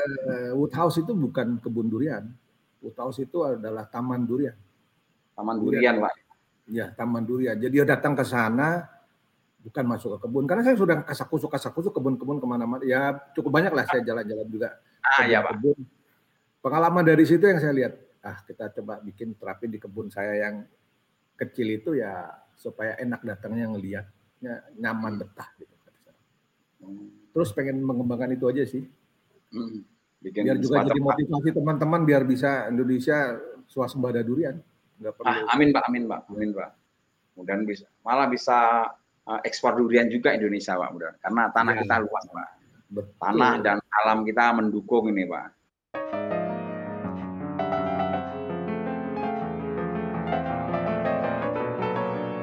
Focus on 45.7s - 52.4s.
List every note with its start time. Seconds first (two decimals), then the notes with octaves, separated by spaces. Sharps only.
45.94 D#4 C#5 D#5
46.13 G#2 D5 E5
46.31 F3 D#5 F5
46.49 A#3
46.68 D#4
46.86 G#2
47.04 F#2
47.22 F#2
47.40 D3
47.59 G3 E5 F#5
47.72 E5 F#5
47.77 F#2
47.86 F5 G5
47.95 F#2 E5 F#5
48.13 C4 E5 F#5
48.31 C#3
48.50 F3
48.68 A3
48.86 C4
49.04 C#3
49.16 G#5
49.23 A3 F5 G5
49.41 E2
49.59 C#3
49.77 F3
49.95 A3
50.14 E2
50.27 F5
50.32 C4 E5 F#5
50.46 F5 G5
50.50 A#2
50.68 F3
50.73 D5 E5
50.86 A3 D5 E5
51.05 C4 C#5 D#5
51.23 A#2 C5 D5
51.41 D4 B4 C#5
51.56 A4 B4
51.60 B2
51.79 F#3 A4 B4
51.96 A#3 B4 C#5
52.14 D4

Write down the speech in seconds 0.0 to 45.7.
uh, woodhouse itu bukan kebun durian. Woodhouse itu adalah taman durian. Taman durian, durian pak. Ya taman durian. Jadi datang ke sana bukan masuk ke kebun. Karena saya sudah kasak kusuk kasak kusuk kebun-kebun ke mana-mana. Ya cukup banyak lah saya jalan-jalan juga ah, ya, Pak. kebun pengalaman dari situ yang saya lihat ah kita coba bikin terapin di kebun saya yang kecil itu ya supaya enak datangnya ngelihat nyaman betah gitu. Terus pengen mengembangkan itu aja sih. Hmm. Bikin biar juga jadi motivasi teman-teman biar bisa Indonesia swasembada durian. Nggak perlu. Ah, amin pak, amin pak, amin pak. Mudah bisa malah bisa uh, ekspor durian juga Indonesia pak, mudah. Karena tanah ya. kita luas pak. Betul. Tanah dan alam kita mendukung ini pak.